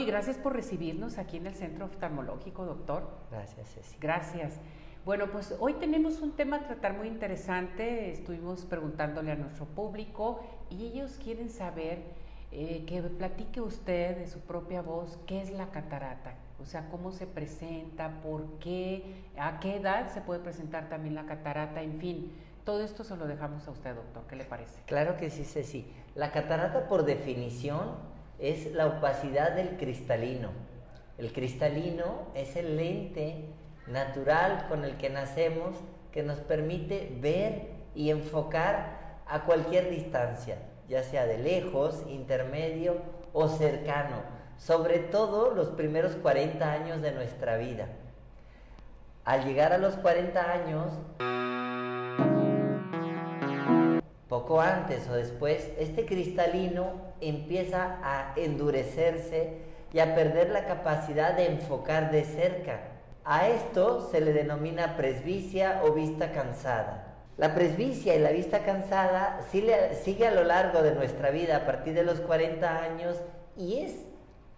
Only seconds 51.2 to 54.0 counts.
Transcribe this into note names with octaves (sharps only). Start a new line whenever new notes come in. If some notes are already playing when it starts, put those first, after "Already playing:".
Already playing: B2
C#3 E3 F#3 G#3 D#4
E3
E3
C#3
E3 B3 E4